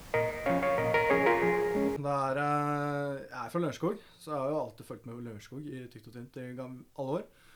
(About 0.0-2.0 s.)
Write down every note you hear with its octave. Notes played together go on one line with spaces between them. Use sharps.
A#2 A#4 D#5
F3 C#4 C#5 F5
C#5 F5
A#2 A#4 D#5
A#4 D#5
F3 C#4 G#4 C#5
F4 A#4
F3 G#4
G#3 C#4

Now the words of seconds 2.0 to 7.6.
det er, jeg er fra Lørenskog, så jeg har jo alltid fulgt med Lørenskog i tykt og tynt i alle år.